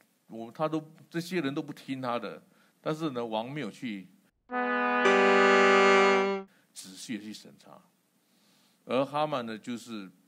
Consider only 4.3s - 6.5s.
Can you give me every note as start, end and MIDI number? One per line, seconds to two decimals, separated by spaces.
4.52 6.25 56
4.52 6.25 59
5.05 6.38 55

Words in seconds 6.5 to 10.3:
仔细的去审查，而哈曼呢，就是。